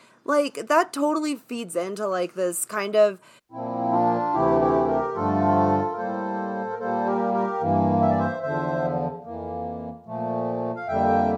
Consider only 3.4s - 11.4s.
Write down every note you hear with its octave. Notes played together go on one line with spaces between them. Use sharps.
A#2 F3 A#3 C4 E4
D4 F4
D2 C3 E3 A3 E4 G4
E4 G4
G4 A#4
G2 D3 F3 A3 F4 A4
A#4
A2 G3 A#3 A4 C5
A#4
A#2 G3 A#3 A4 C5
G4 A#4
G4 A#4
G2 E3 A#3
E5
D5
C5 E5
E2 D3 F3 C5 E5
F2 E3 A#3
A#2 F3 A3
F5
F2 D3 G3 A#3 E5 G5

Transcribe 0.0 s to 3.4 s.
Like that totally feeds into like this kind of